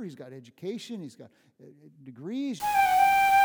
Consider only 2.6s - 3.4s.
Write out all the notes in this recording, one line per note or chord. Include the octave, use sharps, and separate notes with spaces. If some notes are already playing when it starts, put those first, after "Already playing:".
G#5
G5
F#5
G5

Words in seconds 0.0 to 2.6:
He's got education, he's got uh, degrees.